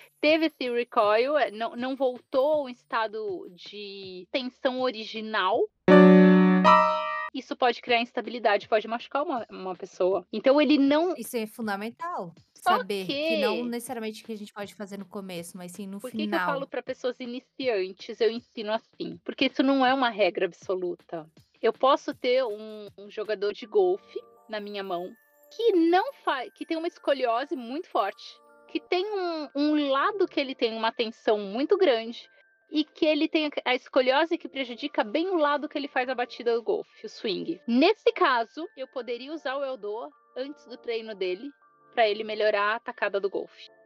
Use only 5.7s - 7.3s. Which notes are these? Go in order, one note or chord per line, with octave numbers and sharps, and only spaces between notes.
F#3 D4 D5
D#5 A#5 B5 D6 E6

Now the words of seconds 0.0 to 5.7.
teve esse recoil, é, não, não voltou ao estado de tensão original.